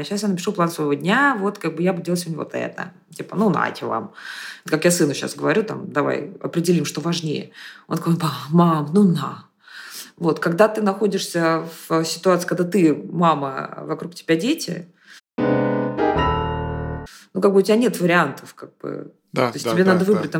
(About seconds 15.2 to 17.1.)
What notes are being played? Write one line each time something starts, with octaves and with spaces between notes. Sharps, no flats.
C3 G#3 B3 D4
D#4 E4 G4 G#4 A#4 D#5
D#1 A4 B5 E6 A#6 F7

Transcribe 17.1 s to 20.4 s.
ну, как бы у тебя нет вариантов, как бы. Да, То есть да, тебе да, надо выбрать да.